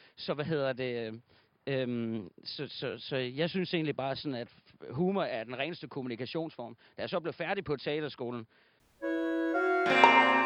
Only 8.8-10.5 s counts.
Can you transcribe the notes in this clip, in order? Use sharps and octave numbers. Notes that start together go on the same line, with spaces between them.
E4 B4 C#5
F#4 F5
A#2 C4
A#5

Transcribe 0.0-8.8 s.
Så hvad hedder det... Øhm, så, så, så jeg synes egentlig bare sådan, at humor er den reneste kommunikationsform. Da jeg så blev færdig på teaterskolen,